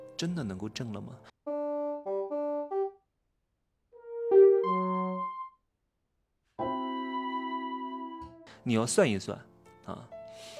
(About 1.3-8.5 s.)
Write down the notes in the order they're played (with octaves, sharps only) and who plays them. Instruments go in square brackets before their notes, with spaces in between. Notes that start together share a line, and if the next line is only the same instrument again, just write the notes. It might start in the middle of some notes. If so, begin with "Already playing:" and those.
[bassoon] D4
G3
D4
G4
[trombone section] A#4
[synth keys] G4
[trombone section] F#3 [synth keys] C6
[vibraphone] C4 F#4 [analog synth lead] E4 [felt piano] C5 E5 G5 [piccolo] B5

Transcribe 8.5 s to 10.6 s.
你要算一算啊。